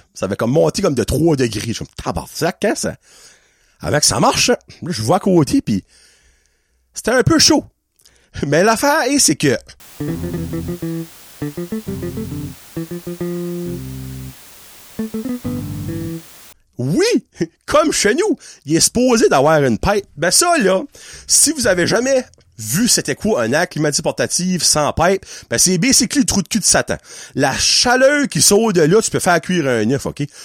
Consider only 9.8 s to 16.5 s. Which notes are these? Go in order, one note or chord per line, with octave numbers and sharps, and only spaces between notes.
D3
F1 E2 C3 E3
F3
F3
E3
E3
F3
E3
D3
F3
A3
G1 F2 C3 G3
F3
A3
D3
E3
F3
F3
F3
C2 C3
A3
A3
C4
B3
A1 G2 D3 B3
E3